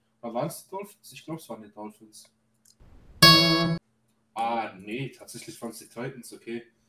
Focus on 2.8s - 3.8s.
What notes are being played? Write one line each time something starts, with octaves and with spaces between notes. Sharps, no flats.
E3 C#5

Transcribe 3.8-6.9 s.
Ah, nee, tatsächlich waren es die Titans, okay.